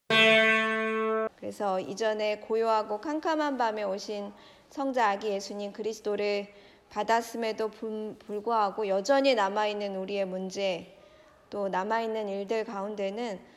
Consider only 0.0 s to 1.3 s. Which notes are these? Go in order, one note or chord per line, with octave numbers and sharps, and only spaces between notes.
A3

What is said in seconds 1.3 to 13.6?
그래서 이전에 고요하고 캄캄한 밤에 오신 성자 아기 예수님 그리스도를 받았음에도 불구하고 여전히 남아있는 우리의 문제 또 남아있는 일들 가운데는